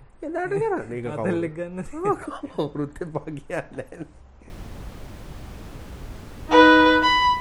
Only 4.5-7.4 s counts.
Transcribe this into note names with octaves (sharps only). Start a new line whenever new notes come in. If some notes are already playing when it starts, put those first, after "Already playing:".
D#4 B4
B5